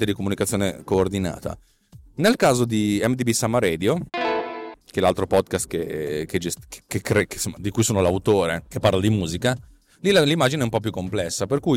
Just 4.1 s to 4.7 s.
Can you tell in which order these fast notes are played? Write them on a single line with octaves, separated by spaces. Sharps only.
F4 B3 E4 A4 B4